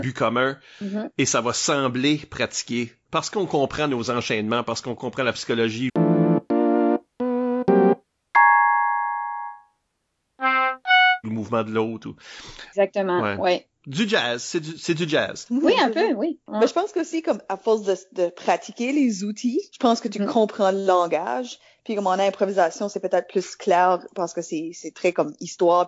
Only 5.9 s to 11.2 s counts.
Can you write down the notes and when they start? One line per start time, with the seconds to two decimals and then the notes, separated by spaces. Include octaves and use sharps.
5.96 E3 F3 A3 D4
6.50 A#3 D4 F4
7.20 B3
7.68 F#3 G3 A#3 C4 G4
8.35 G#5 A#5 C#6 G#6 C7
10.41 C4
10.87 F#5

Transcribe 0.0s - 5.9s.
buts communs Mhm. et ça va sembler pratiquer parce qu'on comprend nos enchaînements, parce qu'on comprend la psychologie